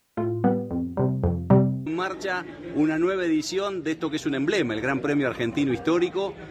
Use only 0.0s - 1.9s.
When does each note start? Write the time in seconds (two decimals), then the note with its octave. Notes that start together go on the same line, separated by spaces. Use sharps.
0.17 A2 F4
0.44 G3 B3
0.71 F2
0.97 C3 G3
1.24 F2
1.50 C3 G3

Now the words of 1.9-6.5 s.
en marcha una nueva edición de esto que es un emblema, el Gran Premio Argentino Histórico,